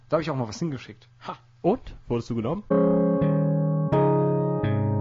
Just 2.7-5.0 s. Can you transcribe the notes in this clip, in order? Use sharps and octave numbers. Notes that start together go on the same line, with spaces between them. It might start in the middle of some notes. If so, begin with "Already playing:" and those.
Already playing: F3 G#3 C#4 G#4 C5
D#3 G3
C#3 F3 D#4 G#4 D#5
G#2 C3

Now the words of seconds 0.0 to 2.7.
Da habe ich auch mal was hingeschickt. Ha. Und? Wurdest du genommen?